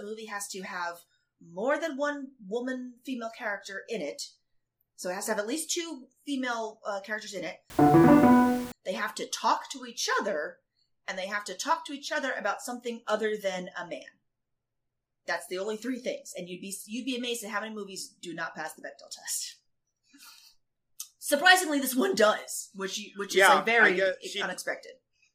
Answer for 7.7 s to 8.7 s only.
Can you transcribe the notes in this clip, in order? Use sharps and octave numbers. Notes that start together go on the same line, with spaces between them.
D3
E3
B3
D4
B3